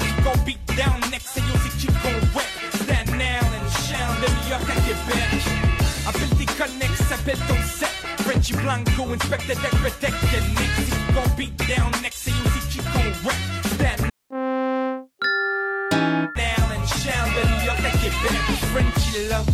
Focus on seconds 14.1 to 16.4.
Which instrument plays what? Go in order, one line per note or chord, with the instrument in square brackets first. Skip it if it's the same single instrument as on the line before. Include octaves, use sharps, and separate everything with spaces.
[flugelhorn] C4
[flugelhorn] G4 [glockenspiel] F6 A6
[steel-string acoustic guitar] E3 C#4 D#4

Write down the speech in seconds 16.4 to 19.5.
now York à Québec. Frenchy love,